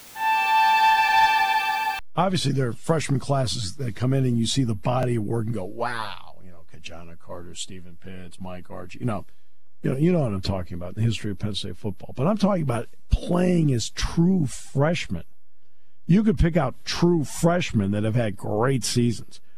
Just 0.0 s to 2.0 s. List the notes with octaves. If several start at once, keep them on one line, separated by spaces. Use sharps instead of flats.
G5 A5 D6